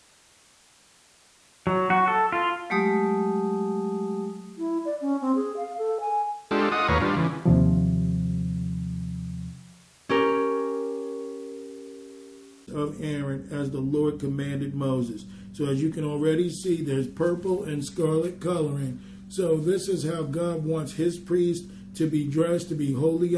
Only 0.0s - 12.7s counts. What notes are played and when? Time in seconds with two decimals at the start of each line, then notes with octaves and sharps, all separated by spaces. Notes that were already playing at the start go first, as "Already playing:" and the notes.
1.67 F#3
1.90 F#4
2.08 A4
2.32 F4
2.70 F#3 G#3 A3 G4 D#6
4.58 E4
4.85 D5
5.01 C#4
5.22 C4
5.36 G#4
5.57 F5
5.78 A4
6.00 G#5
6.51 G#3 D4 F4 G4 A4
6.72 F4 D#5 F#5 D#6
6.88 D#2 A2 B4 C#5 F5 A#5
7.01 G3 D4 F4
7.16 C#3 E3
7.45 D#2 C3 F3
10.09 C#4 G4 A#4